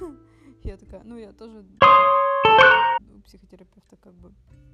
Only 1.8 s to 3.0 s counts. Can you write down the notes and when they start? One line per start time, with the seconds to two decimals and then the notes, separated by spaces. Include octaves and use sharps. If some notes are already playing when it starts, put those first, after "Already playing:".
1.82 C#5 C6 D#6
2.45 A4
2.58 C5 C#6 F#6
2.71 A#5